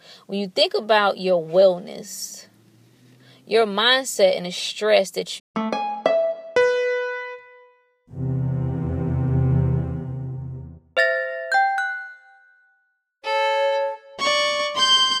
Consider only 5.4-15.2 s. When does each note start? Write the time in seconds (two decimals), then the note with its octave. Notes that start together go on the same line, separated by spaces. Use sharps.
5.56 A3
5.72 G#5
6.06 E5
6.56 B4
8.10 E2 C3
10.97 C5 E5 A6 A#6
11.52 G5 G6
11.78 F#6
13.24 A4 C#5
14.19 D5 C#6
14.75 C6 G6